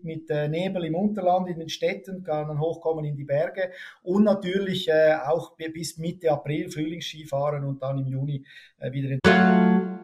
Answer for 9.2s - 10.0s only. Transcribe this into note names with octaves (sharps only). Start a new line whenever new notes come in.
F#3 A3 F4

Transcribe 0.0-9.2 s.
mit äh, Nebel im Unterland, in den Städten, kann dann hochkommen in die Berge und natürlich äh, auch bis Mitte April Frühlingsskifahren und dann im Juni äh, wieder den